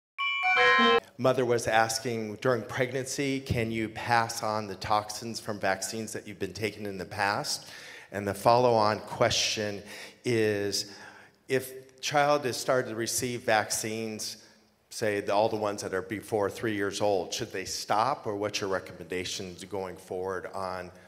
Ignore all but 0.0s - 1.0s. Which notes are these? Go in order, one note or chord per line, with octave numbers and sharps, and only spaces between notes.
C#6 D7 F#7
F#5 C#7 D7
B4 C5 E6 G#6 A#6
A#3 G5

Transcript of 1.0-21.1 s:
mother was asking during pregnancy, can you pass on the toxins from vaccines that you've been taking in the past? And the follow on question is if child has started to receive vaccines, say the, all the ones that are before three years old, should they stop, or what's your recommendations going forward on?